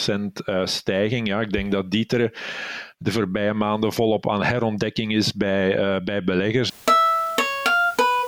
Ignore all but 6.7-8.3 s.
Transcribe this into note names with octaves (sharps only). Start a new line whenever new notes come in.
E5
C#5
F5
B4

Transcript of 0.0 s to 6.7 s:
stijging. Ja, ik denk dat Dieteren de voorbije maanden volop aan herontdekking is bij, uh, bij beleggers.